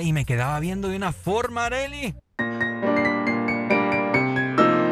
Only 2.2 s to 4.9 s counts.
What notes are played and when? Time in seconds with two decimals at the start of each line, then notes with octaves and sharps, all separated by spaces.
2.39 A#2 A#6
2.61 A#6
2.82 G3 A#3 D4
2.97 C7
3.05 B6
3.27 A#2 C7
3.48 C#7
3.70 G3 A#3 D4 D7
3.92 D7
4.14 C3 C#7
4.36 G#6
4.58 F3 A#3 D#4 E6